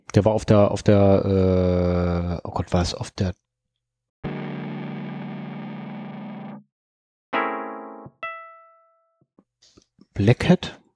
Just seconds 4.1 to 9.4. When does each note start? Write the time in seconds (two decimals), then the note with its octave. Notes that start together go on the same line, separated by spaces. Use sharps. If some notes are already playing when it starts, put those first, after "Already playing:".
4.24 D3 F#3 G#3 A#3
7.33 A3 C4 C#4 E4 G#4 A#4
8.23 E5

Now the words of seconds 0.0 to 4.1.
der war auf der, auf der, äh, oh Gott, war es auf der